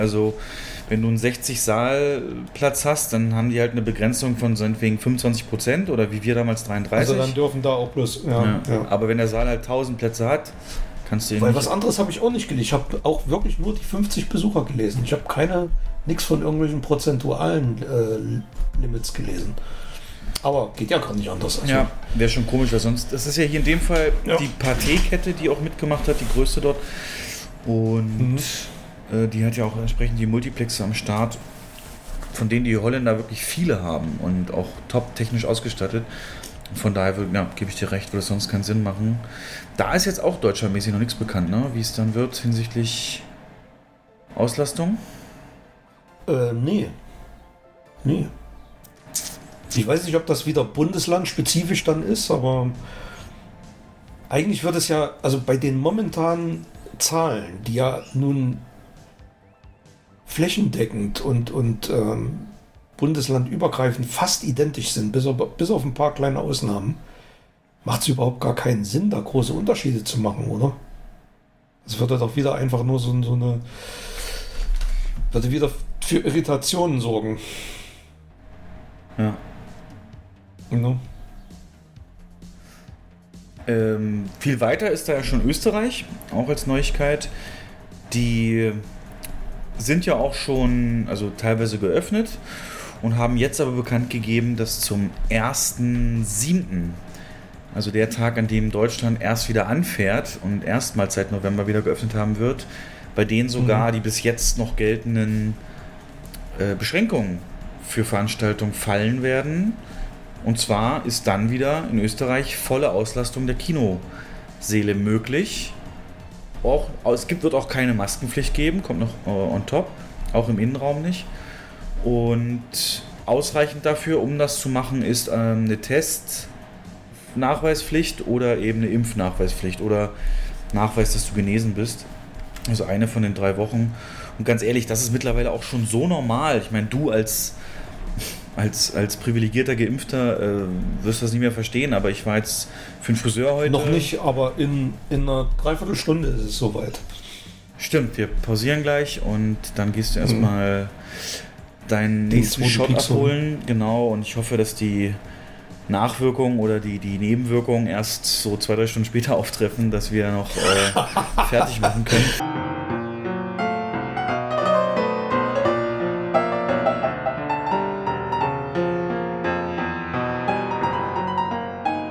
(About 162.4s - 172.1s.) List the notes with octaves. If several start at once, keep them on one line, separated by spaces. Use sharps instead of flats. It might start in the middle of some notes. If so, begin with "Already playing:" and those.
Already playing: E2 C3 D#3 F#5 G5
F#1
A#2
F#3
A3 F5
C2
F#5
B2 F5
D#5
D5
F#3 D#5
C5
A3 B4
B1 C5
C#5
A#2 D5
F3
A#3 E5
D5
B1 C#5
E5
D2 E5
E5
D3
A5
A5
G3 A#5
E1 A#5
A#5
C#3 A5
F3
A#3
F2
E2
B2
G3 G#5
A#5
F#1 A#5
B5
F#3 A#5
B5
A#5
A#3 A#5
D#4 G#5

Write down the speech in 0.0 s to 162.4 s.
Also wenn du einen 60 Saalplatz hast, dann haben die halt eine Begrenzung von wegen 25 Prozent oder wie wir damals 33. also dann dürfen da auch bloß, ja, ja. ja. Aber wenn der Saal halt 1000 Plätze hat, kannst du Weil was anderes habe ich auch nicht gelesen. Ich habe auch wirklich nur die 50 Besucher gelesen. Ich habe keine, nichts von irgendwelchen prozentualen äh, Limits gelesen. Aber geht ja gar nicht anders. Also, Ja, wäre schon komisch, weil sonst. Das ist ja hier in dem Fall Ja. die Pathé-Kette, die auch mitgemacht hat, die größte dort. Und Mhm. äh, die hat ja auch entsprechend die Multiplexe am Start, von denen die Holländer wirklich viele haben und auch top technisch ausgestattet. Von daher ja, gebe ich dir recht, würde es sonst keinen Sinn machen. Da ist jetzt auch deutschlandmäßig noch nichts bekannt, ne? wie es dann wird hinsichtlich Auslastung. Äh, nee. Nee. Ich weiß nicht, ob das wieder bundeslandspezifisch dann ist, aber eigentlich wird es ja, also bei den momentanen Zahlen, die ja nun flächendeckend und, und ähm, bundeslandübergreifend fast identisch sind, bis auf, bis auf ein paar kleine Ausnahmen, macht es überhaupt gar keinen Sinn, da große Unterschiede zu machen, oder? Es würde doch wieder einfach nur so, so eine würde wieder für Irritationen sorgen. Ja. Ne? Ähm, viel weiter ist da ja schon Österreich, auch als Neuigkeit. Die sind ja auch schon, also teilweise geöffnet und haben jetzt aber bekannt gegeben, dass zum 1.7., also der Tag, an dem Deutschland erst wieder anfährt und erstmals seit November wieder geöffnet haben wird, bei denen sogar die bis jetzt noch geltenden äh, Beschränkungen für Veranstaltungen fallen werden. Und zwar ist dann wieder in Österreich volle Auslastung der Kinoseele möglich. Auch, es gibt, wird auch keine Maskenpflicht geben, kommt noch äh, on top, auch im Innenraum nicht. Und ausreichend dafür, um das zu machen, ist ähm, eine Testnachweispflicht oder eben eine Impfnachweispflicht oder Nachweis, dass du genesen bist. Also eine von den drei Wochen. Und ganz ehrlich, das ist mittlerweile auch schon so normal. Ich meine, du als als, als privilegierter Geimpfter äh, wirst das nicht mehr verstehen, aber ich war jetzt für einen Friseur heute. Noch nicht, aber in, in einer Dreiviertelstunde ist es soweit. Stimmt, wir pausieren gleich und dann gehst du erstmal deinen Den nächsten Shot abholen. Genau, und ich hoffe, dass die Nachwirkungen oder die, die Nebenwirkungen erst so zwei, drei Stunden später auftreffen, dass wir noch äh, fertig machen können.